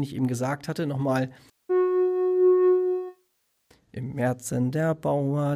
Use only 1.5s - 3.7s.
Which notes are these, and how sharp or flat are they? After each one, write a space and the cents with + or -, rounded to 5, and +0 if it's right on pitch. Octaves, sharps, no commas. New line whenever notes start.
F#4 -20